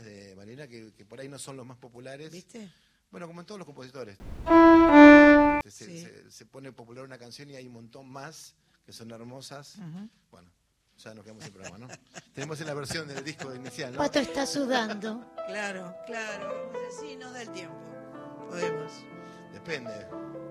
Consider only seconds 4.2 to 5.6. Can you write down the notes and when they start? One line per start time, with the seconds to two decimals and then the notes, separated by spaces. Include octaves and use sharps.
4.48 E4
4.91 D4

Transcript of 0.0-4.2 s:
de Marina que, que por ahí no son los más populares. ¿Viste? Bueno, como en todos los compositores,